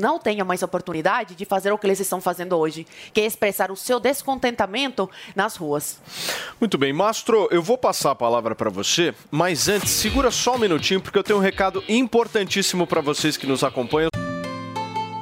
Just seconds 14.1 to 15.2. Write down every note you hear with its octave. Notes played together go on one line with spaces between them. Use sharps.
A2 F3 C4 D5
C5
A4
A4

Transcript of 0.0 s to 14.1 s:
não tenham mais oportunidade de fazer o que eles estão fazendo hoje, que é expressar o seu descontentamento nas ruas. Muito bem, Mastro, eu vou passar a palavra para você, mas antes, segura só um minutinho, porque eu tenho um recado importantíssimo para vocês que nos acompanham.